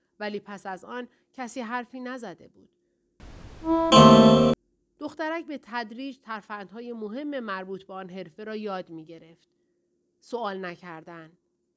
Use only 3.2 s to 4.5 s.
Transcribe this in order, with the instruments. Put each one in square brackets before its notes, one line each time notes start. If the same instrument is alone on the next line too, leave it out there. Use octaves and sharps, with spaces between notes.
[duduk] E4
[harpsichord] D#2 C4 [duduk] A3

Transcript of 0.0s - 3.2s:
ولی پس از آن کسی حرفی نزده بود.